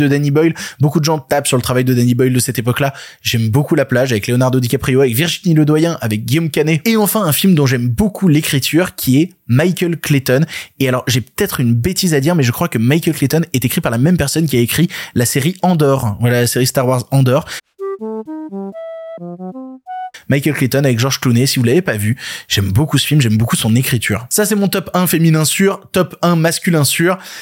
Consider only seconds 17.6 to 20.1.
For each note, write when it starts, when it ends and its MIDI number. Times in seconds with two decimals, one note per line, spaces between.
17.79 17.94 67
18.00 18.21 57
18.27 18.47 63
18.51 18.71 55
18.73 19.17 76
19.19 19.36 53
19.38 19.50 54
19.53 19.75 60
19.87 20.06 78